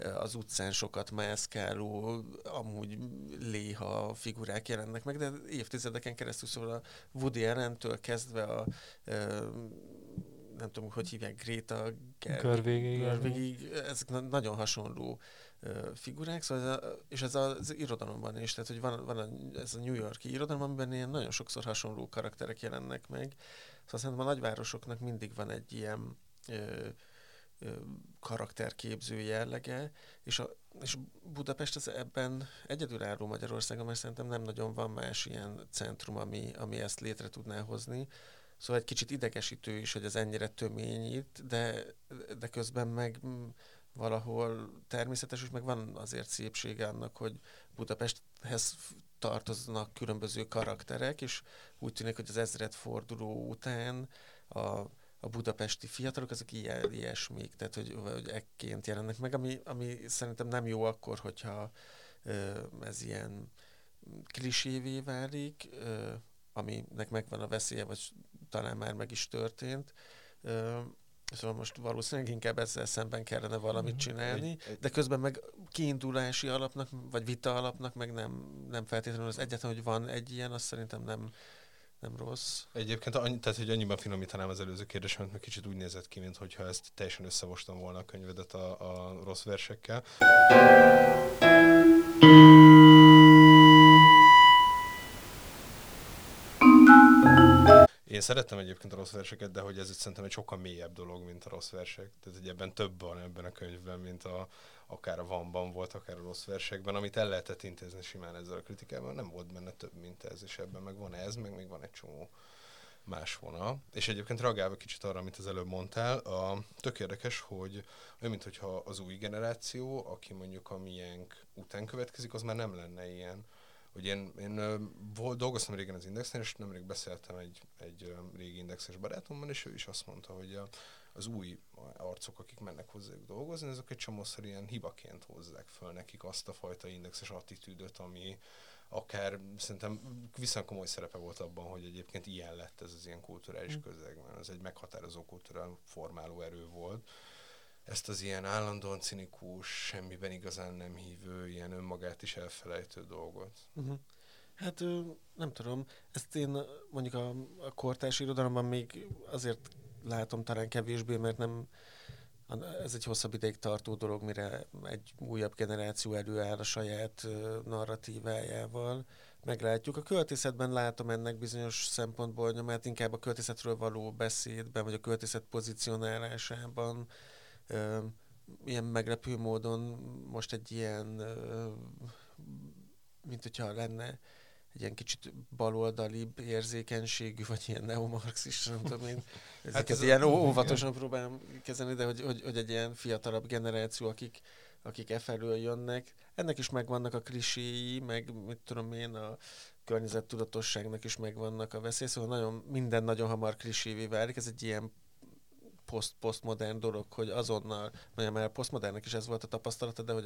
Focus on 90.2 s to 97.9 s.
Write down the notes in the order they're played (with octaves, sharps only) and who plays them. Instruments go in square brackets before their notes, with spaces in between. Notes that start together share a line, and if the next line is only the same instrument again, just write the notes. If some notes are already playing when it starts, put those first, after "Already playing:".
[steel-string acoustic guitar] F#5
D#2 B2 G4 C5
E3 E4
[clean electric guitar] D#3 [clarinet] B5
[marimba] B3 C4 D#4
G#5 E6 F#6
F2 C3
E4
E2 G#4 D#5 E5 E6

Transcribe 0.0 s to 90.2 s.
az utcán sokat mászkáló, amúgy léha figurák jelennek meg, de évtizedeken keresztül szóval a Woody Allen-től kezdve a nem tudom, hogy hívják, Greta Gerwig, ezek nagyon hasonló figurák, szóval ez a, és ez az irodalomban is, tehát hogy van, van a, ez a New Yorki irodalom, amiben ilyen nagyon sokszor hasonló karakterek jelennek meg, szóval szerintem a nagyvárosoknak mindig van egy ilyen uh, karakterképző jellege, és, a, és Budapest az ebben egyedülálló Magyarországon, mert szerintem nem nagyon van más ilyen centrum, ami, ami ezt létre tudná hozni. Szóval egy kicsit idegesítő is, hogy ez ennyire tömény itt, de, de közben meg valahol természetes, és meg van azért szépsége annak, hogy Budapesthez tartoznak különböző karakterek, és úgy tűnik, hogy az ezred forduló után a, a budapesti fiatalok, azok ilyen, ilyesmik, tehát hogy, hogy ekként jelennek meg, ami, ami szerintem nem jó akkor, hogyha ez ilyen klisévé válik, aminek megvan a veszélye, vagy talán már meg is történt. Szóval most valószínűleg inkább ezzel szemben kellene valamit mhm. csinálni, de közben meg kiindulási alapnak, vagy vita alapnak meg nem, nem feltétlenül az egyetlen, hogy van egy ilyen, azt szerintem nem, nem rossz. Egyébként, annyi, tehát, hogy annyiban finomítanám az előző kérdésemet, mert kicsit úgy nézett ki, mintha ezt teljesen összevostam volna a könyvedet a, a rossz versekkel.